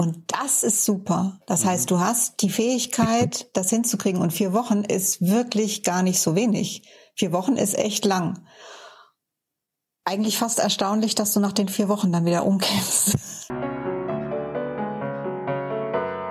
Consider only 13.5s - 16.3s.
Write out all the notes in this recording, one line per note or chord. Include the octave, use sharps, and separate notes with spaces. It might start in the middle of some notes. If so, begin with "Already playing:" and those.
Already playing: C#2 B2
C#4 C#5
F#3
D2 E5
D3 D5
B3 D5
G#3
C#3
F#3
C#3 C#5
A3
F#2 B4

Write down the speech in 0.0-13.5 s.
Und das ist super. Das hm. heißt, du hast die Fähigkeit, das hinzukriegen. Und vier Wochen ist wirklich gar nicht so wenig. Vier Wochen ist echt lang. Eigentlich fast erstaunlich, dass du nach den vier Wochen dann wieder umkämpfst.